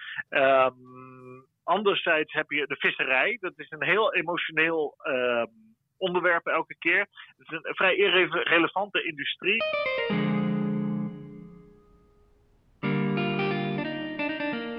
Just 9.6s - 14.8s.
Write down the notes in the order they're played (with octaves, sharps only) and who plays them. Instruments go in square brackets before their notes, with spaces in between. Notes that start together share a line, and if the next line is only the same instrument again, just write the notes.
[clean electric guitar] D#5
D5
C5
A#4
D3 F3 G#3 G#4
D3 G3 A#3
F4
G4
F4
D4
D#4
D4
D#4
D4
A#3